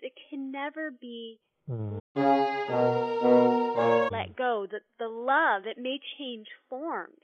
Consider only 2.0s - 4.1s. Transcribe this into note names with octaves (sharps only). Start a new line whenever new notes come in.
C#3 G#4
B2 A#4
B2
A#2 C#5